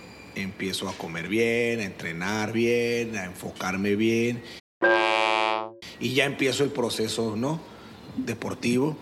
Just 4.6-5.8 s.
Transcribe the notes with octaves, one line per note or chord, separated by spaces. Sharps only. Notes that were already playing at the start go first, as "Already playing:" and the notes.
A2 F4 C#5